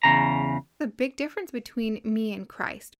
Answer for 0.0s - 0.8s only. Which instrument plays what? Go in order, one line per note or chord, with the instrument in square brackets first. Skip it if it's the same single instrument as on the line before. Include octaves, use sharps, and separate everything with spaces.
[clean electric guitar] E2 C#3 A#5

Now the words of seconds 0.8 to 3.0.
a big difference between me and Christ,